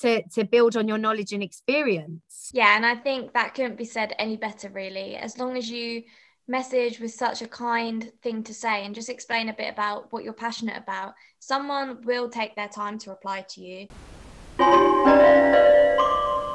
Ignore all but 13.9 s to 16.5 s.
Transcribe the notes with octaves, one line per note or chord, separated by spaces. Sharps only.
F4 C#5 G#5 C6
D#4 G4 C#5 C6
C#4 B4 D5 D#5 A#5 B5
E5 F5
B4 C5 D5 D#5 F5
C6 D6